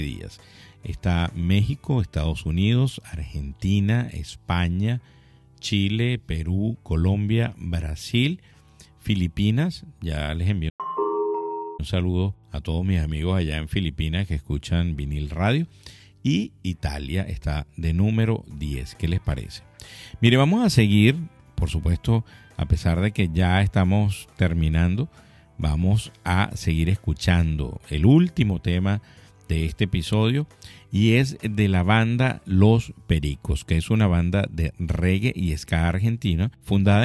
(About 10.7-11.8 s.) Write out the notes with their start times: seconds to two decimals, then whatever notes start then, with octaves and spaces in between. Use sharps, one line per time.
10.80 C6
10.97 E4 G#4 B4 A#5
11.34 A#5